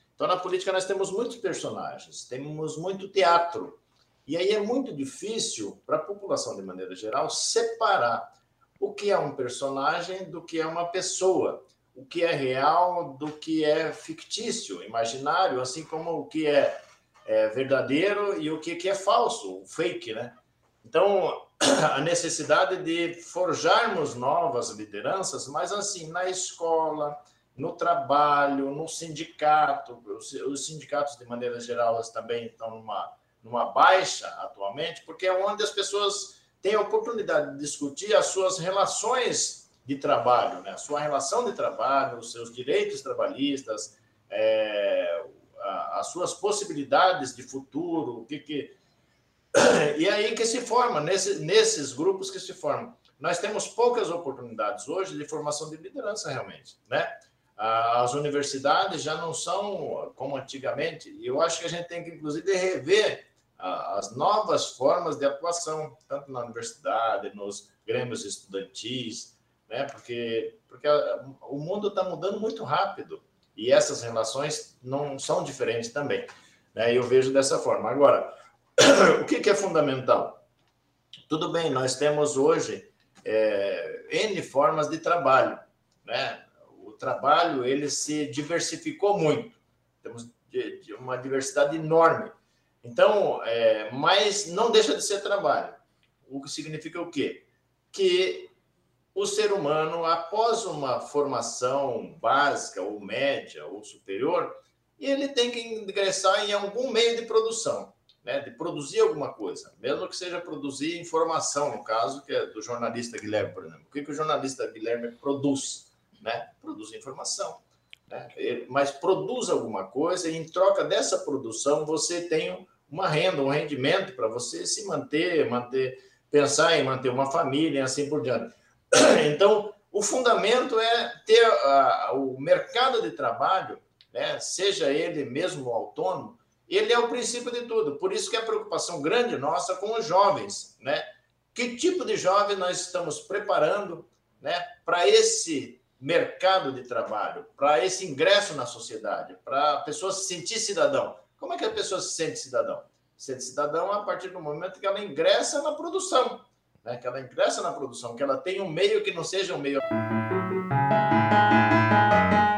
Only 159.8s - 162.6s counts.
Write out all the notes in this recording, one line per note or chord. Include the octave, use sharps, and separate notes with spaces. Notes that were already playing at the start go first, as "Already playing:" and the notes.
Already playing: E5
A2
A2
F#3
F#3
C#3
G#3 E5
A2
G#3
A2
A2
G#3
F#2 D#5
G#3